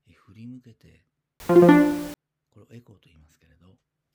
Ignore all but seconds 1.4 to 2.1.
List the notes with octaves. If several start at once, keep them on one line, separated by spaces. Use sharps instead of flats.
F3
F4
F3
D4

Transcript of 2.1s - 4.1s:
これをエコーと言いますけれど